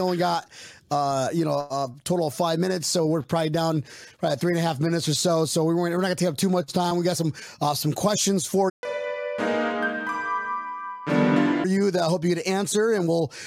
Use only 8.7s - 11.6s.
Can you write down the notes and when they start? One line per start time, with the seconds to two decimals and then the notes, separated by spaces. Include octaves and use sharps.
8.83 B4 D5
9.38 G#3 A#3 D#4 G#4 F5
9.83 G6
10.07 B5 D6
11.07 D3 D#3 F3 G3 B3 D4
11.36 E4 F4 F5